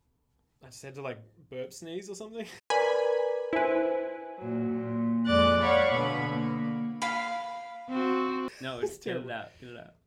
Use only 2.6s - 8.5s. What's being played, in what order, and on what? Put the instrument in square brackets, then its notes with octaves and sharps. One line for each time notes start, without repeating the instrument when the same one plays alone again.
[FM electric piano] A#4 B4 D5 [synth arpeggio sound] G#5 B5
[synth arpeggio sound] E4 B4 [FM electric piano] C5 G#5
[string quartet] A#2 F#3
A#2
F2 G#3 D5 D6 F#6 A6
C#5 D5 F5 F#5 B5 C#6
B2 D3 B3 B5
A#3
[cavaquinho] F5 B5
[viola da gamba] C4 F#4